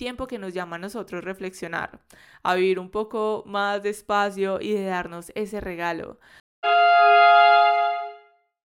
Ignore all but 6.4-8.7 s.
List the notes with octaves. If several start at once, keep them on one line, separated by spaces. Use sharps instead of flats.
G#4 F5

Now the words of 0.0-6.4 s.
tiempo que nos llama a nosotros reflexionar, a vivir un poco más despacio y de darnos ese regalo.